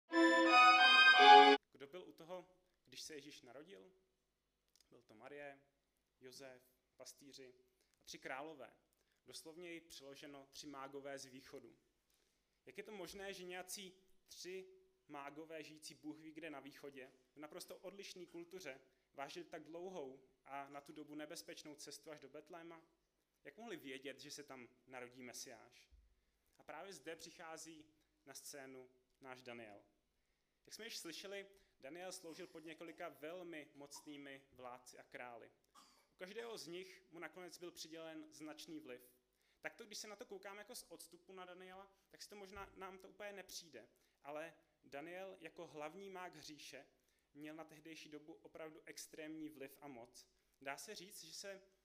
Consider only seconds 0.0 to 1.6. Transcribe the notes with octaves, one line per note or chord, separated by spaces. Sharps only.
E4 C5 A6
F#5 D#6
C6 D#6 G6
C#4 G#4 F#5 G#5 D6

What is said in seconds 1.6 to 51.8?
kdo byl u toho, když se Ježíš narodil? Byl to Marie, Josef, pastýři a tři králové. Doslovně ji přeloženo tři mágové z východu. Jak je to možné, že nějací tři mágové žijící Bůh ví kde na východě, v naprosto odlišné kultuře, vážili tak dlouhou a na tu dobu nebezpečnou cestu až do Betléma? Jak mohli vědět, že se tam narodí Mesiáš? A právě zde přichází na scénu náš Daniel. Jak jsme již slyšeli, Daniel sloužil pod několika velmi mocnými vládci a králi. U každého z nich mu nakonec byl přidělen značný vliv. Tak to, když se na to koukáme jako z odstupu na Daniela, tak si to možná nám to úplně nepřijde. Ale Daniel jako hlavní mák hříše měl na tehdejší dobu opravdu extrémní vliv a moc. Dá se říct, že se